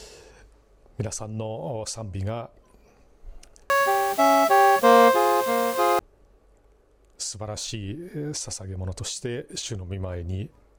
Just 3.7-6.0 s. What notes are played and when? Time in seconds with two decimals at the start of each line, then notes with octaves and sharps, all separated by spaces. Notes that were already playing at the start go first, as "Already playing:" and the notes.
Already playing: C#5
3.87 G4
4.18 C#4 E5
4.50 G4 C#5
4.82 A#3 C5
5.14 F4 G#4
5.47 A#3
5.78 F4 G#4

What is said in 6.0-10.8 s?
素晴らしい捧げ物として主の御前に